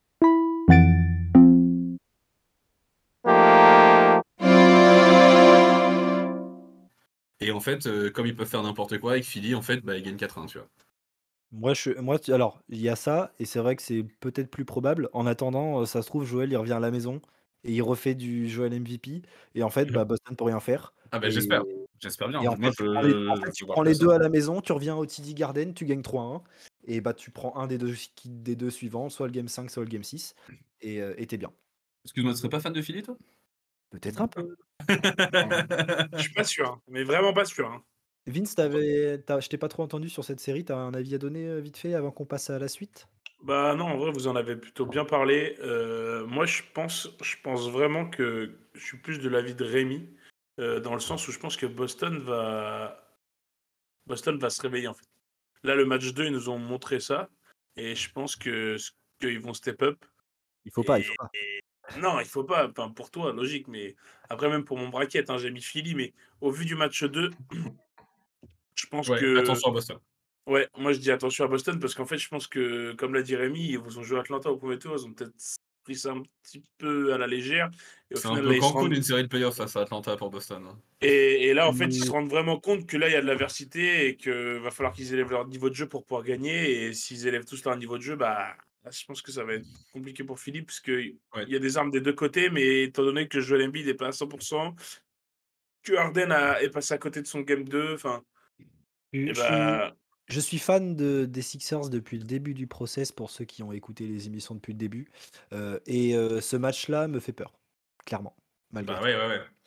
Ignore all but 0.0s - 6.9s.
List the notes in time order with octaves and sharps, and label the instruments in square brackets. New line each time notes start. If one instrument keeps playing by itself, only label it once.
[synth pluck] E4 B5
F2 E3 F#5 A6 D7
F3 C4
[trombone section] F3 A3 A#3 D#4 G4
[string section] F#3 C4 E4 F4 D5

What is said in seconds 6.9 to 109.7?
Et en fait, euh, comme ils peuvent faire n'importe quoi avec Philly, en fait, bah, ils gagnent 4-1, tu vois. Moi, je, moi, alors, il y a ça, et c'est vrai que c'est peut-être plus probable. En attendant, euh, ça se trouve, Joël, il revient à la maison et il refait du Joël MVP. Et en fait, bah, Boston peut rien faire. Ah, bah, j'espère. J'espère bien. En fait, tu prends les deux à la maison, tu reviens au TD Garden, tu gagnes 3-1 et bah tu prends un des deux, des deux suivants, soit le game 5, soit le game 6, et euh, t'es bien. Excuse-moi, tu serais pas fan de Philly, toi? Peut-être un peu. Je suis pas sûr, hein, mais vraiment pas sûr. Hein. Vince, je t'ai pas trop entendu sur cette série, t'as un avis à donner euh, vite fait avant qu'on passe à la suite? Bah non, en vrai, vous en avez plutôt bien parlé. Euh, moi, je pense, je pense vraiment que je suis plus de l'avis de Rémi, euh, dans le sens où je pense que Boston va, Boston va se réveiller en fait. Là, le match 2, ils nous ont montré ça, et je pense que qu'ils vont step up. Il faut pas, il faut pas. non, il faut pas. Enfin, pour toi, logique, mais après même pour mon bracket, hein, j'ai mis Philly, mais au vu du match 2, je pense que. Attention à Boston. Ouais, moi je dis attention à Boston parce qu'en fait, je pense que, comme l'a dit Rémi, ils vous ont joué Atlanta au premier tour, ils ont peut-être pris ça un petit peu à la légère. C'est un peu Cancun d'une série de playoffs face à Atlanta pour Boston. Hein. Et, et, là, en fait, ils se rendent vraiment compte que là, il y a de l'aversité et qu'il va falloir qu'ils élèvent leur niveau de jeu pour pouvoir gagner. Et s'ils élèvent tous leur niveau de jeu, bah, je pense que ça va être compliqué pour Philippe parce qu'il il y a des armes des deux côtés, mais étant donné que Joel Embiid n'est pas à 100%, que Harden a, est passé à côté de son game 2, enfin. bah, je suis fan de, des Sixers depuis le début du process pour ceux qui ont écouté les émissions depuis le début. Euh, et euh, ce match-là me fait peur, clairement. Malgré bah ouais, ouais, ouais.